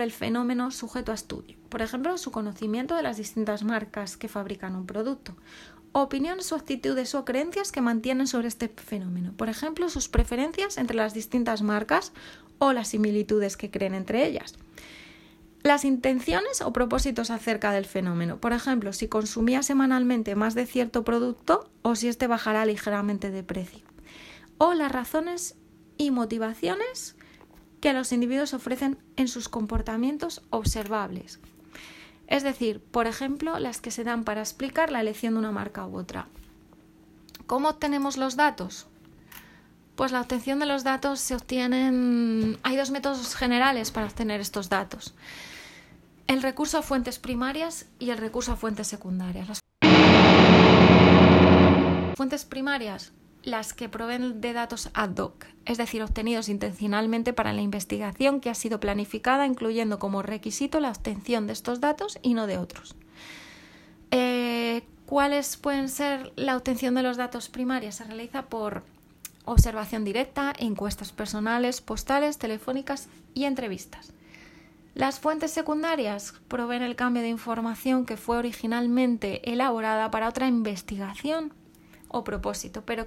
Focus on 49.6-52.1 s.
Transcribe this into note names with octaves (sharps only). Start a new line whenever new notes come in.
F2 F#3 G3 A3 D#4